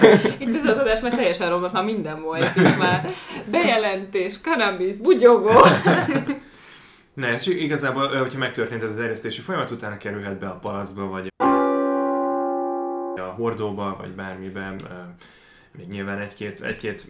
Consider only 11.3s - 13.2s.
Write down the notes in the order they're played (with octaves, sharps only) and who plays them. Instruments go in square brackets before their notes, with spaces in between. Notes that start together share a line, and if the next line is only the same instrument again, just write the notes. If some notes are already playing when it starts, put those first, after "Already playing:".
[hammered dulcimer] C#4 F4 G4 B4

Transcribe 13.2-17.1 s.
a hordóba, vagy bármiben. Még nyilván egy-két, egy-két